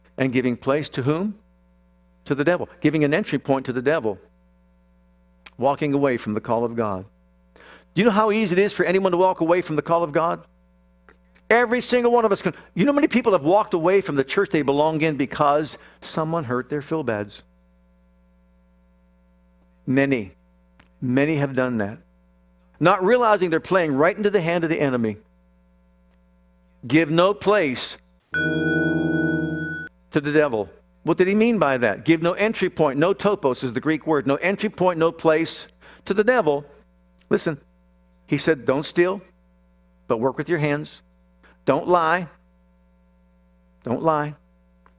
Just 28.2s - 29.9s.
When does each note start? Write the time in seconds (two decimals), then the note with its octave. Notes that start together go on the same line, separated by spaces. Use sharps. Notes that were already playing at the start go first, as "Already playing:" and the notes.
28.34 E2 D#3 F#6